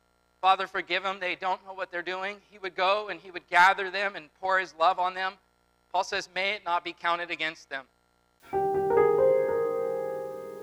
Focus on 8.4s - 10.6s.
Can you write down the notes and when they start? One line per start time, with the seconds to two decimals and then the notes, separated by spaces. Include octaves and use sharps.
8.53 G4
8.74 G4
8.90 A#4
8.97 G#4
9.18 C5
9.49 A#4